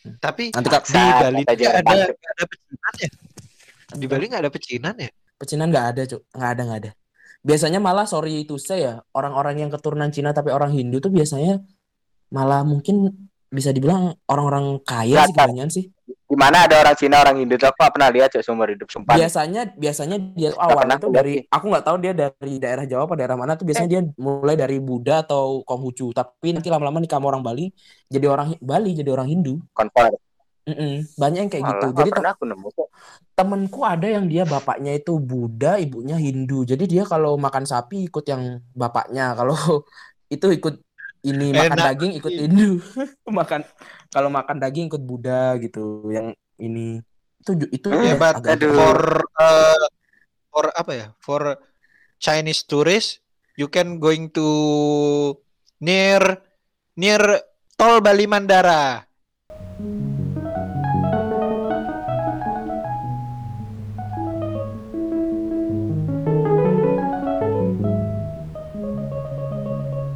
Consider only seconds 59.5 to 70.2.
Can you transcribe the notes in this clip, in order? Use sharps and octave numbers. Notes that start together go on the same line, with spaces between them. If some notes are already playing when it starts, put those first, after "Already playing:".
Already playing: D#5
F#2
G#3
C#3
F#2
D#4
E5
F#2 F#5
C#3
G#5
F#2
E5
A3 F#5
A3
D#5
A3
E5
D#4 F#5
D#4 F#5
B2 E5
G#5
D#4 F#5
A3 G#5
F#5
D#4 E5
B2 G#5
B2
B2
G#2
A3
G#2
G#2 F#5
E4 G#5
E5
G#2
D#5
A3 C#5
A3
E4
E4
A3
E4
G#2
D#3
C#4
D#3 A4
D#3 G#4
B4
F#3 A4
A4
C#4 B4
C#4 G#5
F#5
C#4 E5
G#2 A4
B4
F#3
G#2 E5
D#2
D#2
D#2
D#2 D#5
G#3
C#5
C#3 D#5
D#2 C#5
D#5
C#3
C#5
G#3 D#5
C#3 C#5
D#5
C#3 C#5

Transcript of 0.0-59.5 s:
Tapi Nanti kak di Bali ada nggak ada pecinan ya? Di Bali nggak ada pecinan ya? Pecinan nggak ada, Cuk. Nggak ada, nggak ada. Biasanya malah sorry itu saya ya, orang-orang yang keturunan Cina tapi orang Hindu tuh biasanya malah mungkin bisa dibilang orang-orang kaya sih kebanyakan sih. Di mana ada orang Cina orang Hindu tuh aku pernah lihat cuk seumur hidup sumpah. biasanya biasanya dia awalnya pernah tuh dari aku nggak tahu dia dari daerah Jawa apa daerah mana tuh biasanya dia mulai dari Buddha atau Konghucu tapi nanti lama-lama nikah sama orang Bali jadi orang Bali jadi orang Hindu Konfor. Mm-mm, banyak yang kayak gitu Malah jadi nggak pernah aku nemu cuk. temenku ada yang dia bapaknya itu Buddha ibunya Hindu jadi dia kalau makan sapi ikut yang bapaknya kalau itu ikut ini makan Enak. daging ikut Hindu makan kalau makan daging ikut Buddha gitu yang ini itu itu Hmm, ya Hebat. agak- Aduh. For uh, for apa ya? For Chinese tourist, you can going to near near tol Bali Mandara.